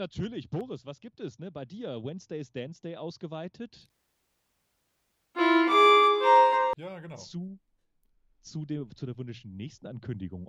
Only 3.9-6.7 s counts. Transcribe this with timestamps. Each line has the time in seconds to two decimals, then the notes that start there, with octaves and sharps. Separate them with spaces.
5.36 E4 F4
5.68 G#4 D6
6.20 C5 A#5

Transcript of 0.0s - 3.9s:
natürlich, Boris, was gibt es ne, bei dir? Wednesday is Dance Day ausgeweitet.